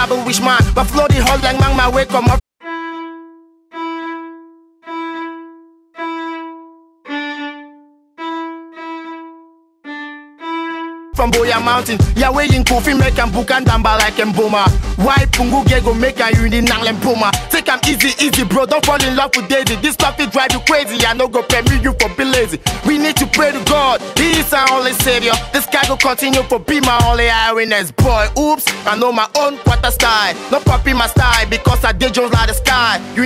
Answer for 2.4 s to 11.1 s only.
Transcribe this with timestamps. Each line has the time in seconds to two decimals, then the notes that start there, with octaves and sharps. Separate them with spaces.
2.62 E4
3.73 E4
4.84 E4
5.96 E4
7.07 D4
8.18 E4
8.74 E4
9.85 D4
10.40 E4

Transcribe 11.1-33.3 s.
from Boya Mountain. Yeah, way in Kofi make am book and damba like em boomer. Why pungu get go make a uni nang lem puma. Take am easy, easy, bro. Don't fall in love with Daisy. This stuff it drive you crazy. I no go permit you for be lazy. We need to pray to God. He is our only savior. This guy go continue for be my only Boy, oops, I know my own quarter style. No copy my style because I did Jones like the sky. You